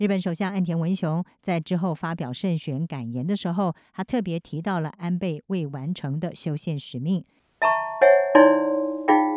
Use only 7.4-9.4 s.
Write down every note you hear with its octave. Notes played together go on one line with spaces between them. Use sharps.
E5 A5 A#5 C#6
C5 C#5 E5 F#5 G#5
D#4 E4 C#5 D5 G#5 C6
D#4 F4 G#4 F5 G5